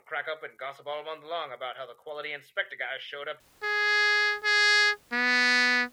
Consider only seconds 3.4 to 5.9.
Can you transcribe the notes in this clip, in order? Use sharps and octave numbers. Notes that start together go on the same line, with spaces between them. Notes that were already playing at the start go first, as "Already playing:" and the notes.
G#4
G#4
B3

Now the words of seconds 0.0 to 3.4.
crack up and gossip all month long about how the quality inspector guy showed up